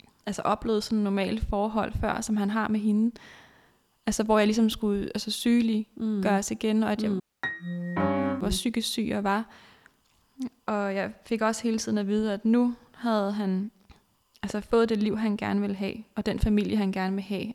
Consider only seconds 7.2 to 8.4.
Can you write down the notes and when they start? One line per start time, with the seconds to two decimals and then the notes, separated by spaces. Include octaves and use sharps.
7.43 A#6
7.60 F3
7.96 G2 C#4
8.15 C4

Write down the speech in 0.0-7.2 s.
altså oplevet sådan et normalt forhold før, som han har med hende. Altså hvor jeg ligesom skulle altså mm. gøres igen, og at jeg mm.